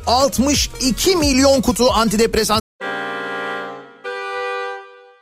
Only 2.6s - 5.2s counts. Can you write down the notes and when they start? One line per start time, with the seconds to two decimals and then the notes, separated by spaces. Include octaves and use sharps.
2.81 C#3 G3 A#3 C4 D4 C5
4.04 G4 B4